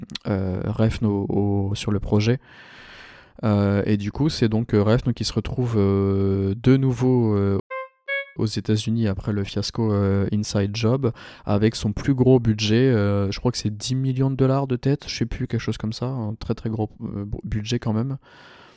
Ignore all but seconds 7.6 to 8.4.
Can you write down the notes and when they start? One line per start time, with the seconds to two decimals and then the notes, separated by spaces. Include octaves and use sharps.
7.70 C5
8.08 C#5